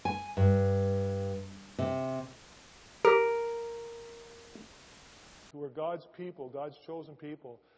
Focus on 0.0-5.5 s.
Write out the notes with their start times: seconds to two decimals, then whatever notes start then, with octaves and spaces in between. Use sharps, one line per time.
0.05 G#5
0.37 G2
1.79 C3
3.05 G4 A#4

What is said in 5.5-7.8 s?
who were God's people, God's chosen people,